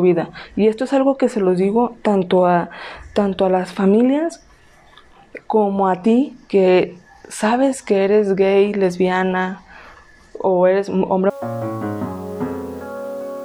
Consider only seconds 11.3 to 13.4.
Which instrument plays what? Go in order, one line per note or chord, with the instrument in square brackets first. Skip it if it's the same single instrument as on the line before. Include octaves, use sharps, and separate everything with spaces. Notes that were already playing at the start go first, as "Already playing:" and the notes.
Already playing: [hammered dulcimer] C#4
[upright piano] A#2
[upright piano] A2 [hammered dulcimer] F#4
[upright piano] G#2
[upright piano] F#2 [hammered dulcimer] G#3
[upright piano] F2 [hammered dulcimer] B2
[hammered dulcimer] C#4
F#4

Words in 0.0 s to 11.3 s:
vida. Y esto es algo que se los digo tanto a, tanto a las familias como a ti que sabes que eres gay, lesbiana o eres hombre